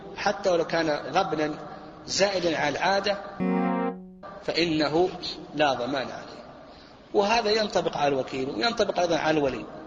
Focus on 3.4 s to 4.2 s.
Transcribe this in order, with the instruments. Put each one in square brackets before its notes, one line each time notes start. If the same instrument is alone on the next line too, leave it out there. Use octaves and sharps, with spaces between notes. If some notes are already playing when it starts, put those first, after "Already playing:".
Already playing: [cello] F#3 [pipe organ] A#3 C4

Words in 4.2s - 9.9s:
فإنه لا ضمان عليه. وهذا ينطبق على الوكيل وينطبق أيضا على الولي